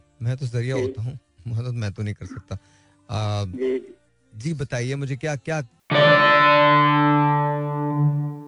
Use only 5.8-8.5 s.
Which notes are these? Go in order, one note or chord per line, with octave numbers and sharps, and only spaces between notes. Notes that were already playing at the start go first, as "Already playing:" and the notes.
D3 D5